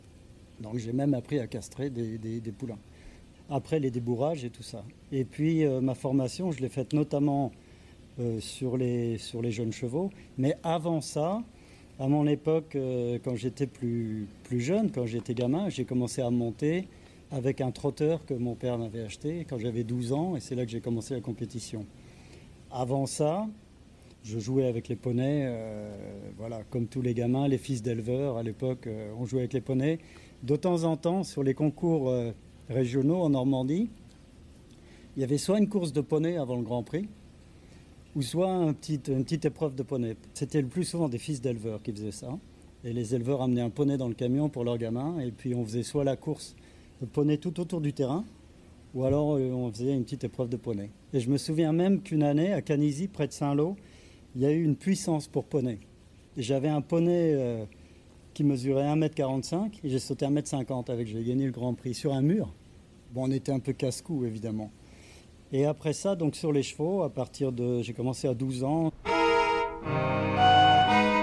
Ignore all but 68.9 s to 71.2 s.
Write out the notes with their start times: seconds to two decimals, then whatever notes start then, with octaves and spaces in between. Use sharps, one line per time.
69.07 E4 G#4 A#4
69.82 G2 C3 D#3
70.39 F#5
70.85 G#2 D#4 B4